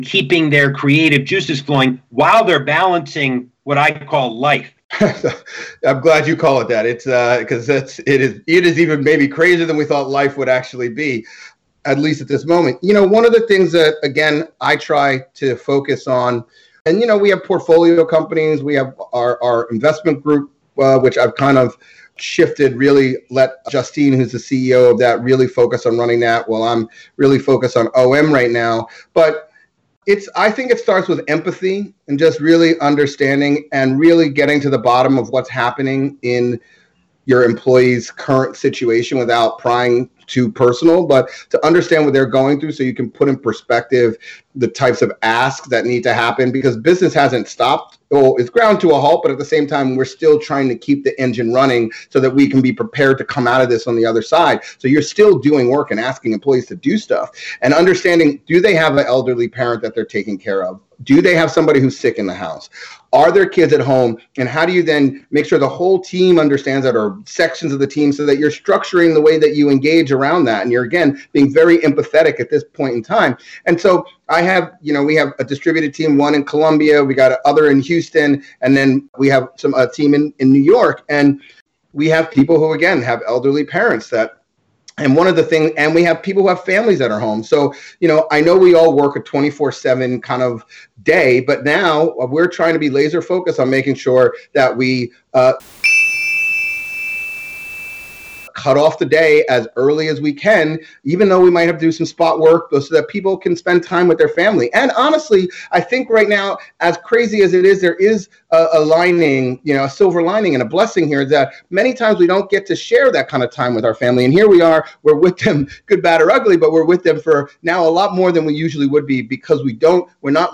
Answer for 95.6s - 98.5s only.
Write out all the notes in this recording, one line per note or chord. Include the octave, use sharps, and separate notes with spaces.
D7 E7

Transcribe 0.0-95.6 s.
keeping their creative juices flowing while they're balancing what I call life? I'm glad you call it that. It's because uh, that's it is it is even maybe crazier than we thought life would actually be, at least at this moment. You know, one of the things that again I try to focus on, and you know, we have portfolio companies, we have our our investment group, uh, which I've kind of shifted really let justine who's the ceo of that really focus on running that while i'm really focused on om right now but it's i think it starts with empathy and just really understanding and really getting to the bottom of what's happening in your employee's current situation without prying too personal, but to understand what they're going through so you can put in perspective the types of asks that need to happen because business hasn't stopped. Well, it's ground to a halt, but at the same time, we're still trying to keep the engine running so that we can be prepared to come out of this on the other side. So you're still doing work and asking employees to do stuff and understanding do they have an elderly parent that they're taking care of? Do they have somebody who's sick in the house? Are there kids at home? And how do you then make sure the whole team understands that or sections of the team so that you're structuring the way that you engage around that? And you're, again, being very empathetic at this point in time. And so I have, you know, we have a distributed team, one in Columbia, we got other in Houston, and then we have some a team in, in New York. And we have people who, again, have elderly parents that and one of the things and we have people who have families that are home so you know i know we all work a 24 7 kind of day but now we're trying to be laser focused on making sure that we uh,